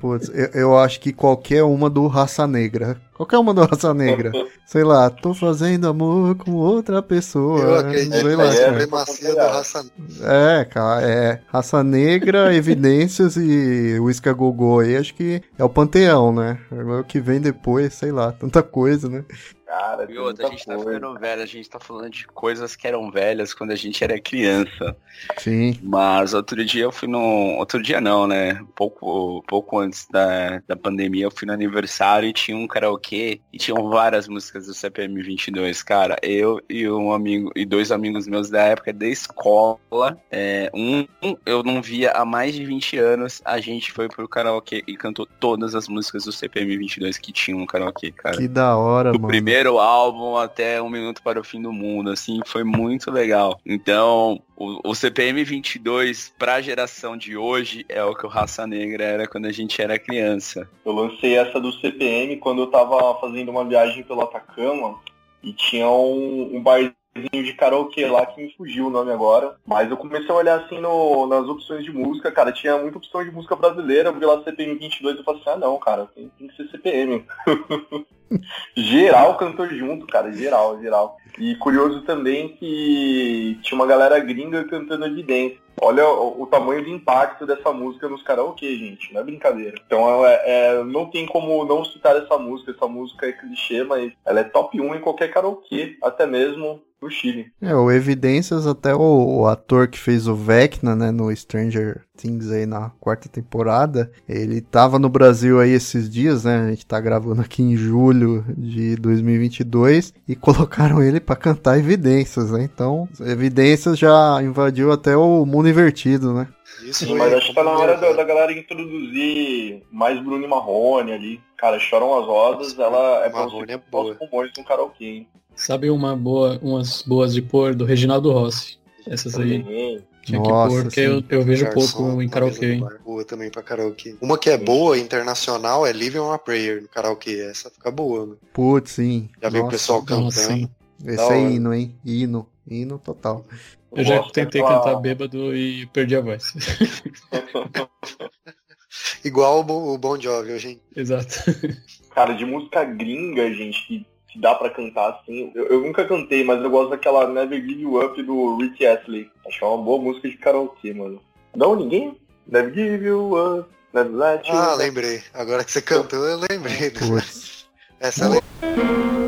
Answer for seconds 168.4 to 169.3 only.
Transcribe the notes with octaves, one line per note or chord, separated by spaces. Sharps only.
E4
A#3 B3 A#4 C5